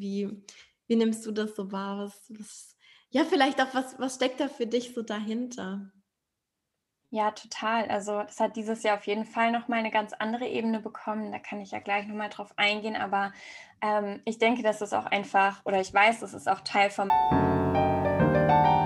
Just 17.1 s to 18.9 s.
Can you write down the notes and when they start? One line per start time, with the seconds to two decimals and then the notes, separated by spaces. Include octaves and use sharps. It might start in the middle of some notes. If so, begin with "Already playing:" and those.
Already playing: F#5 A5
17.30 F#1 F#2 D3 A3
17.75 D#5 G5
18.05 D5
18.19 D#2 D#3 G3 A#3 D4 C5
18.35 D5
18.49 F#5 A5
18.64 G5 A#5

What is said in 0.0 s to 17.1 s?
Wie, wie nimmst du das so wahr? Was, was, ja, vielleicht auch, was, was steckt da für dich so dahinter? Ja, total. Also das hat dieses Jahr auf jeden Fall noch mal eine ganz andere Ebene bekommen. Da kann ich ja gleich noch mal drauf eingehen. Aber ähm, ich denke, das ist auch einfach, oder ich weiß, das ist auch Teil von